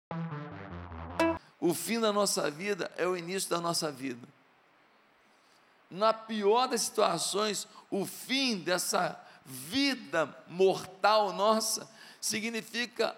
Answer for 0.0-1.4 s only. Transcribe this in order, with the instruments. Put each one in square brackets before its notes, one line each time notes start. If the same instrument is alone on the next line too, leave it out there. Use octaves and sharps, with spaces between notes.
[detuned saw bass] E3
D3
G2
F2
E2
F2
[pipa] E4